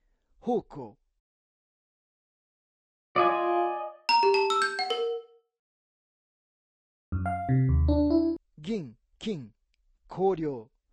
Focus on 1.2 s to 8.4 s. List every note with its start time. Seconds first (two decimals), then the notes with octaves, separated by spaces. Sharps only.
3.16 F4 D5 D#5 G#5
4.09 A#5
4.23 G4
4.34 A5
4.50 E6
4.62 G6
4.79 F#5
4.90 A#4
7.12 F#2
7.26 F5
7.49 C3
7.69 D#2
7.88 D4
8.10 E4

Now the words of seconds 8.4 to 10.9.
銀、金、香料、